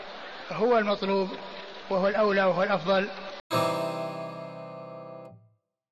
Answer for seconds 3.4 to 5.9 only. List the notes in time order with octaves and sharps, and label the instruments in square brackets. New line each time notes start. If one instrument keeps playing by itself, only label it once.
[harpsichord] C3 E3 G3 C4 D#4 E4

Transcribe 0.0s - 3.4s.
هو المطلوب وهو الأولى وهو الأفضل